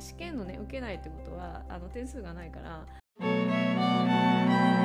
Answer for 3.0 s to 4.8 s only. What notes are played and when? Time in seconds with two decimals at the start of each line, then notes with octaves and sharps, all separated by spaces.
3.21 B2 F#3 A3 A4 C#5
3.49 C#5 E5
3.78 D5 F#5
4.07 F#5 A5
4.49 G5 B5